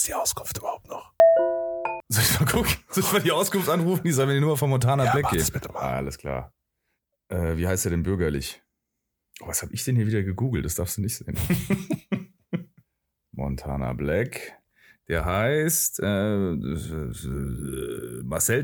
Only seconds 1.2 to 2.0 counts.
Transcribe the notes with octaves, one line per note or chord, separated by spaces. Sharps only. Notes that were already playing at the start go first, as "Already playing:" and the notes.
Already playing: E5
F4 C5
A5